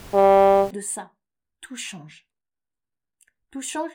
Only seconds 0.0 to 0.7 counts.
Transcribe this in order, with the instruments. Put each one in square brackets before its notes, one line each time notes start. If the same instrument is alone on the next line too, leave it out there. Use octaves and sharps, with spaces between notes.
[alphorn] G3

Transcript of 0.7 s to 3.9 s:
de ça. Tout change. Tout change